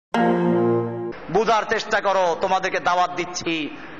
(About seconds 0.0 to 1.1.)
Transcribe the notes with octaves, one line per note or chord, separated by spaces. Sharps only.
F3 A#3
A#2